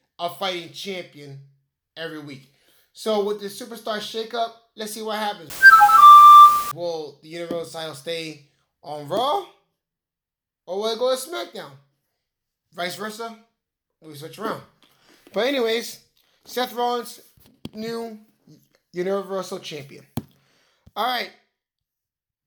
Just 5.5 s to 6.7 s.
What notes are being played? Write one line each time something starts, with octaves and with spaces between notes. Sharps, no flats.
G6
E6
G#5
E6
D6